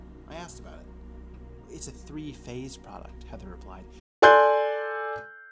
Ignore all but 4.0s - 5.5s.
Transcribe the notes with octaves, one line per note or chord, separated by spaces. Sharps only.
A4 D5 G#5 C6 F#6 G6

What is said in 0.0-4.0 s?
I asked about it. It's a three phase product, Heather replied.